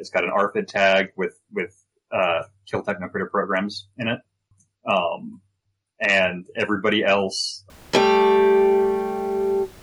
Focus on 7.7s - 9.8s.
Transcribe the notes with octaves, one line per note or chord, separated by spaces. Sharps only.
G3 A3 G4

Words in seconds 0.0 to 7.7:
It's got an RFID tag with with uh, kill techno critter programs in it, um, and everybody else.